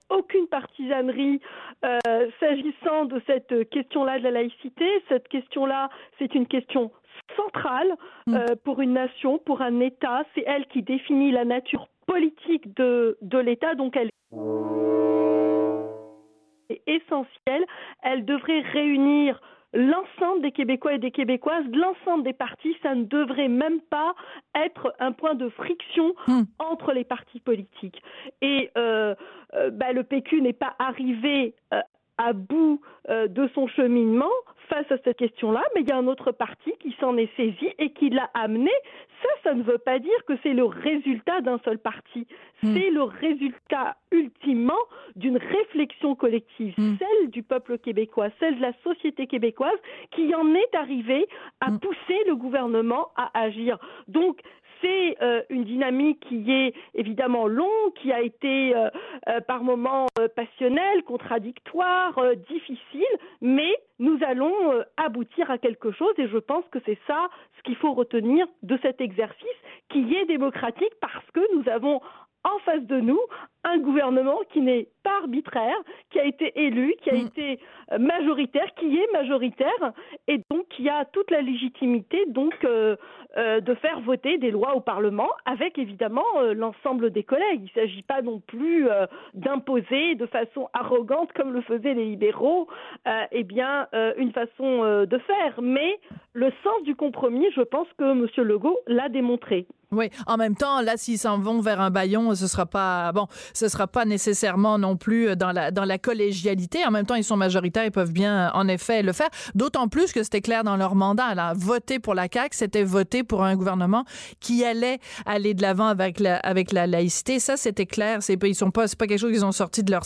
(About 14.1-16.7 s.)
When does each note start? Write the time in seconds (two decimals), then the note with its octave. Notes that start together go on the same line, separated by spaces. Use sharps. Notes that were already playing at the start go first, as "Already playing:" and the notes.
14.33 A2 D#4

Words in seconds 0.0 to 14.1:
aucune partisanerie s'agissant de cette question-là de la laïcité. Cette question-là, c'est une question centrale mm. euh, pour une nation, pour un État. C'est elle qui définit la nature politique de, de l'État, donc elle